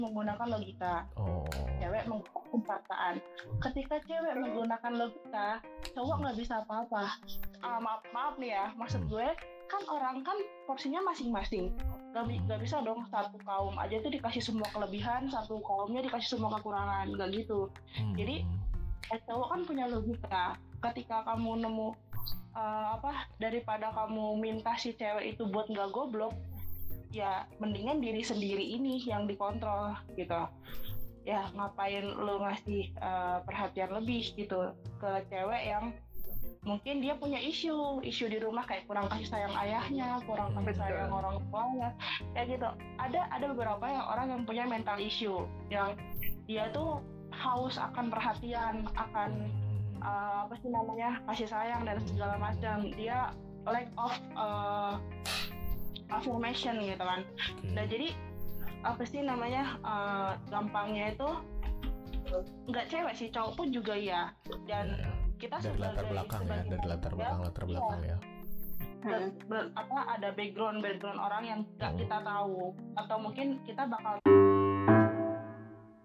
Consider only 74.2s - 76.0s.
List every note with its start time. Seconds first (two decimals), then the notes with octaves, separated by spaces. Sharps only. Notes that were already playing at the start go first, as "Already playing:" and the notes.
74.26 G2
74.88 A2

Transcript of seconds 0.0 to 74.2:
menggunakan logika. Oh. Cewek menggunakan perasaan ketika cewek menggunakan logika cowok nggak bisa apa-apa. Ah, maaf maaf nih ya maksud Hmm. gue kan orang kan porsinya masing-masing. Gak, gak bisa dong satu kaum aja tuh dikasih semua kelebihan satu kaumnya dikasih semua kekurangan nggak gitu. Hmm. Jadi, eh, cowok kan punya logika. Ketika kamu nemu eh, apa daripada kamu minta si cewek itu buat nggak goblok ya mendingan diri sendiri ini yang dikontrol gitu. Ya ngapain lu ngasih eh, perhatian lebih gitu ke cewek yang mungkin dia punya isu isu di rumah kayak kurang kasih sayang ayahnya kurang kasih Hmm. sayang orang tuanya kayak gitu. Ada ada beberapa yang orang yang punya mental issue yang dia tuh haus akan perhatian akan uh, apa sih namanya kasih sayang dan segala macam. Dia lack of uh, affirmation gitu kan. Oke. nah jadi apa sih namanya uh, gampangnya itu nggak cewek sih cowok pun juga ya dan Ya, kita dari latar sebagai- belakang ya sebagai dari latar belakang latar iya, belakang ya. ber- ber- apa ada background background orang yang nggak Hmm. kita tahu. Atau mungkin kita bakal